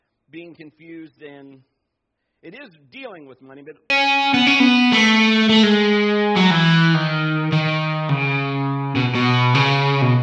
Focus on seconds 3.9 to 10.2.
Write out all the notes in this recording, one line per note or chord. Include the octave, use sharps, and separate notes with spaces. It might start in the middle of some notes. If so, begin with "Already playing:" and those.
Already playing: C#4
B3
C#4
B3
A3
A3
G#3
F#3
E3
D#3
D#3
C#3
B2
B2
C#3
B2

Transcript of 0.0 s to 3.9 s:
being confused in. it is dealing with money, but